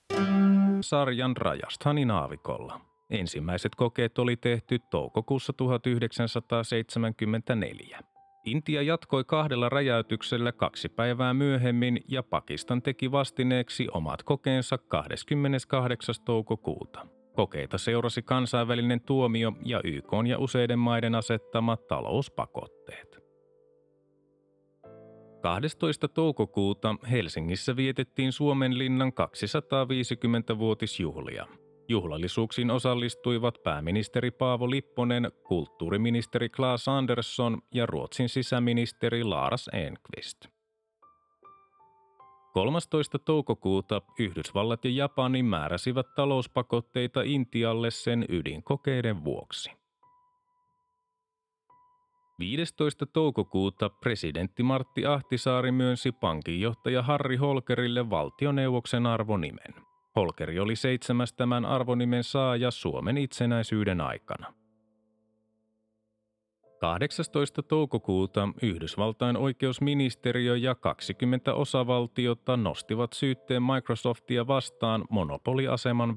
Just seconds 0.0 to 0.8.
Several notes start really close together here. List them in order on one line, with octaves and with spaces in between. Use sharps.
G4 E4 G3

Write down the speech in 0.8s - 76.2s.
sarjan Rajasthanin aavikolla. Ensimmäiset kokeet oli tehty toukokuussa 1974. Intia jatkoi kahdella räjäytyksellä kaksi päivää myöhemmin ja Pakistan teki vastineeksi omat kokeensa 28. toukokuuta. Kokeita seurasi kansainvälinen tuomio ja YK ja useiden maiden asettamat talouspakotteet. 12. toukokuuta Helsingissä vietettiin Suomen linnan 250-vuotisjuhlia. Juhlallisuuksiin osallistuivat pääministeri Paavo Lipponen, kulttuuriministeri Klaas Andersson ja Ruotsin sisäministeri Lars Enqvist. 13. toukokuuta Yhdysvallat ja Japani määräsivät talouspakotteita Intialle sen ydinkokeiden vuoksi. 15. toukokuuta presidentti Martti Ahtisaari myönsi pankinjohtaja Harri Holkerille valtioneuvoksen arvonimen. Holkeri oli seitsemäs tämän arvonimen saaja Suomen itsenäisyyden aikana. 18. toukokuuta Yhdysvaltain oikeusministeriö ja 20 osavaltiota nostivat syytteen Microsoftia vastaan monopoliaseman